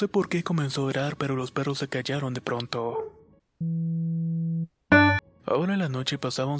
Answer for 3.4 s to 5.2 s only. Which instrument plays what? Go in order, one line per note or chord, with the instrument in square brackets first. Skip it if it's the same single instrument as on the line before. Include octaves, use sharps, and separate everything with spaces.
[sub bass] E3
[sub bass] G2 [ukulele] D4 [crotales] F#6 A6 D7